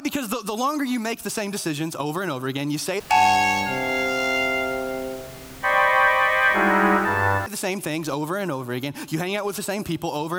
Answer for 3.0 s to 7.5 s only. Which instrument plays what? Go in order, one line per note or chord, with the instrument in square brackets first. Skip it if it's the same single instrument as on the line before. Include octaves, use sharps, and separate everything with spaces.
[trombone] G2 [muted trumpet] C#5 [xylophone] F#5 G#5 A5
[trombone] C3 [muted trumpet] F5
[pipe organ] C5 D5 D#5 G5 B5 C#6
G3 G#3 D#4 E4 F#4 G#4
G2 A5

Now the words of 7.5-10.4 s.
the same things over and over again, you hang out with the same people over